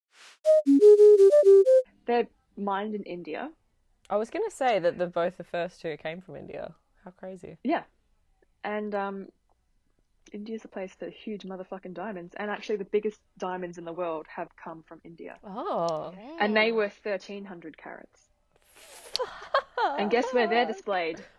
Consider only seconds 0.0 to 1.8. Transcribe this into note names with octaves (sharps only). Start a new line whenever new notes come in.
D#5
C#4
G#4
G#4
G4
D5
G4
C5